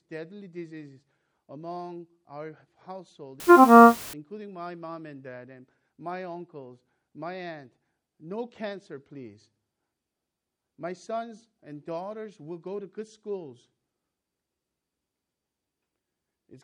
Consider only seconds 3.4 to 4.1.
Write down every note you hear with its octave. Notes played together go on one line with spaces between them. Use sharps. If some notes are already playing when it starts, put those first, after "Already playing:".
F4
C4
A#3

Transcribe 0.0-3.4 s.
deadly diseases among our household,